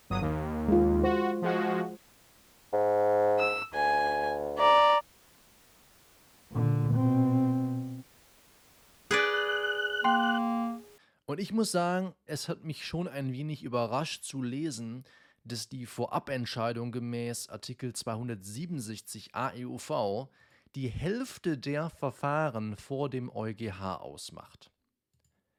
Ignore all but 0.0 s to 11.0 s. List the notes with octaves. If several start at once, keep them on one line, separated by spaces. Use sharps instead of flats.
G1 F#3 D#6
D#2
G#3 F4
F#4 C5
F3 G#3 F#4
G#2
E6
D2 G#5
D5 A#5
A#2 D3
B2 C4
G#4 B4 D5 F#6
A#3 G5 C6